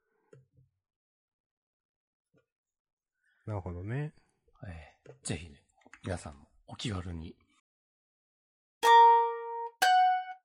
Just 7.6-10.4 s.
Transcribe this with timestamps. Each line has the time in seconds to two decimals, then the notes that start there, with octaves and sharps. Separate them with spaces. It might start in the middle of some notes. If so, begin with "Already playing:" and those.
8.83 A#4 A#5 D6
9.82 F#5 G6